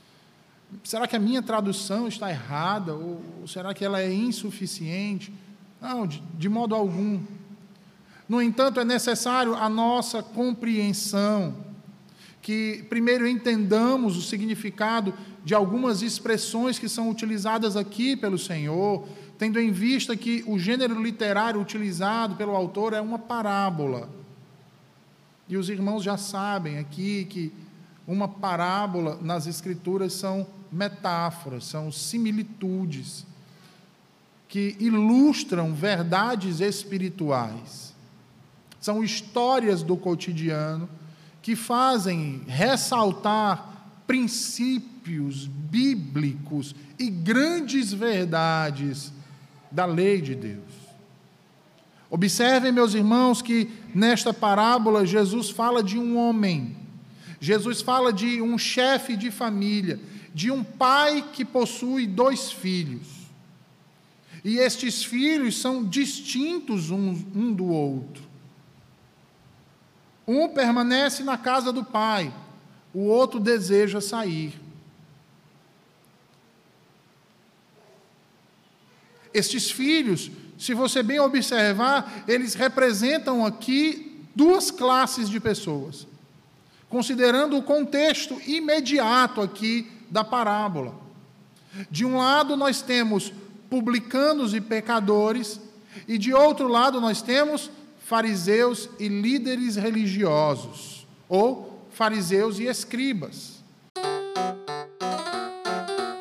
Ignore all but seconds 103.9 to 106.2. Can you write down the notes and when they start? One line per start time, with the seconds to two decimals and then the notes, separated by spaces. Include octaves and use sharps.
103.96 F#4
104.03 D3 G4
104.36 F#3 B3
104.68 D3
105.01 F#3 B3
105.12 D#4
105.18 E4
105.26 F4
105.33 A#2 F#4
105.65 F#3 A3 F4
105.88 G4
105.98 A#2 F#4